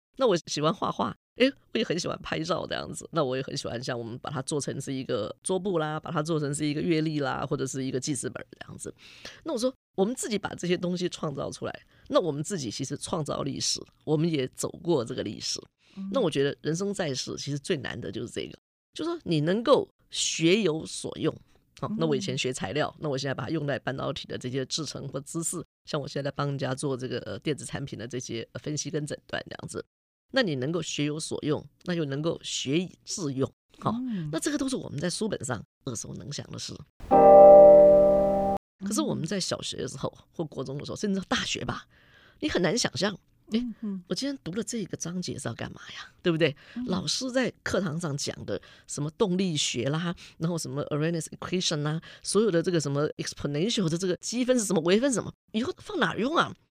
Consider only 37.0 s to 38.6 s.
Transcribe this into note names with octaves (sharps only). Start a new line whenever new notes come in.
D#3 G3 C4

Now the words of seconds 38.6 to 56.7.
可是我们在小学的时候或国中的时候，甚至到大学吧，你很难想象。哎，我今天读了这个章节是要干嘛呀？对不对？老师在课堂上讲的什么动力学啦，然后什么 Arrhenius equation 啦，所有的这个什么 exponential 的这个积分是什么，微分什么，以后放哪儿用啊？